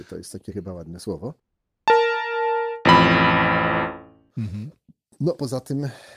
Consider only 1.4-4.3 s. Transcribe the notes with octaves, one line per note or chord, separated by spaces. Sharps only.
A#4 A5
A1 F2 B5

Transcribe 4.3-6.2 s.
Mhm. No poza tym